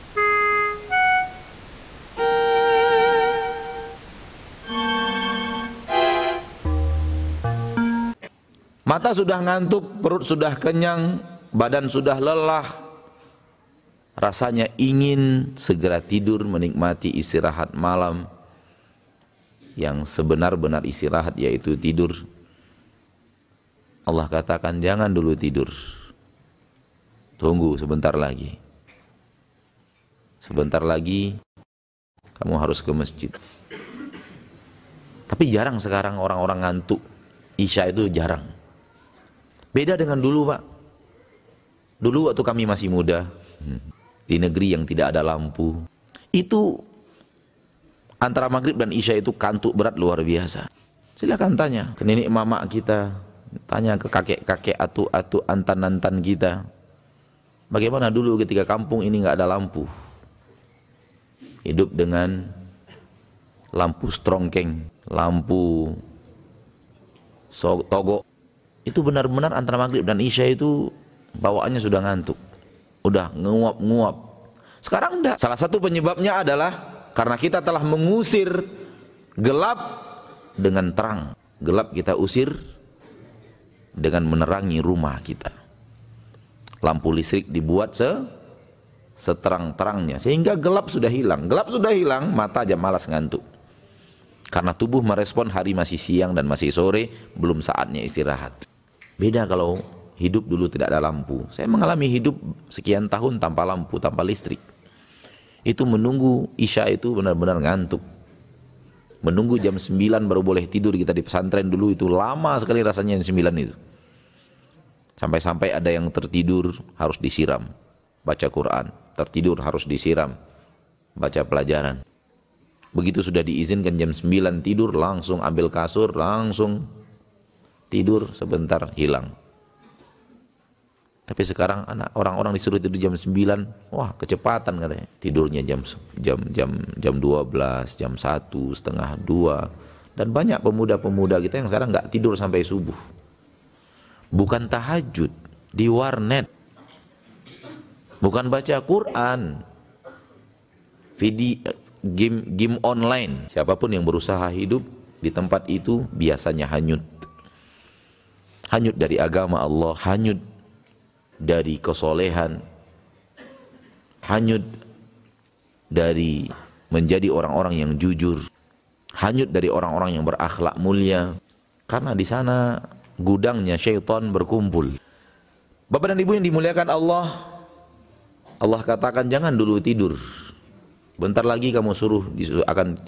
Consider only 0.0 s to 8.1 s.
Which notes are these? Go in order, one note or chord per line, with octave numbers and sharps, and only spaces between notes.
G#4
F#5
A#4 G5
G3 A#3 B3 A5 C#6 G6
F4 F#4 G#4 B4 E5 G5
D#2
A#2
A#3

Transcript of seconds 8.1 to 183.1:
mata sudah ngantuk perut sudah kenyang badan sudah lelah rasanya ingin segera tidur menikmati istirahat malam yang sebenar-benar istirahat yaitu tidur Allah katakan jangan dulu tidur tunggu sebentar lagi sebentar lagi kamu harus ke masjid. Tapi jarang sekarang orang-orang ngantuk. Isya itu jarang. Beda dengan dulu pak. Dulu waktu kami masih muda, hmm, di negeri yang tidak ada lampu, itu antara maghrib dan isya itu kantuk berat luar biasa. Silakan tanya ke nenek mama kita, tanya ke kakek-kakek atu-atu antan-antan kita. Bagaimana dulu ketika kampung ini nggak ada lampu? hidup dengan lampu strongkeng, lampu togo. Itu benar-benar antara maghrib dan isya itu bawaannya sudah ngantuk. Udah nguap-nguap. Sekarang enggak. Salah satu penyebabnya adalah karena kita telah mengusir gelap dengan terang. Gelap kita usir dengan menerangi rumah kita. Lampu listrik dibuat se seterang-terangnya sehingga gelap sudah hilang gelap sudah hilang mata aja malas ngantuk karena tubuh merespon hari masih siang dan masih sore belum saatnya istirahat beda kalau hidup dulu tidak ada lampu. Saya mengalami hidup sekian tahun tanpa lampu tanpa listrik. Itu menunggu isya itu benar-benar ngantuk. Menunggu jam 9 baru boleh tidur. Kita di pesantren dulu itu lama sekali rasanya jam 9 itu. Sampai-sampai ada yang tertidur harus disiram baca Quran. Tertidur harus disiram baca pelajaran. Begitu sudah diizinkan jam 9 tidur langsung ambil kasur langsung tidur sebentar hilang tapi sekarang anak orang-orang disuruh tidur jam 9 wah kecepatan katanya. Tidurnya jam jam jam jam 12 jam 1 setengah 2 dan banyak pemuda-pemuda kita yang sekarang nggak tidur sampai subuh. Bukan tahajud di warnet. Bukan baca Quran. Video game game online. Siapa pun yang berusaha hidup di tempat itu biasanya hanyut. Hanyut dari agama Allah hanyut dari kesolehan hanyut dari menjadi orang-orang yang jujur hanyut dari orang-orang yang berakhlak mulia karena di sana gudangnya syaitan berkumpul Bapak dan Ibu yang dimuliakan Allah Allah katakan jangan dulu tidur. Bentar lagi kamu suruh akan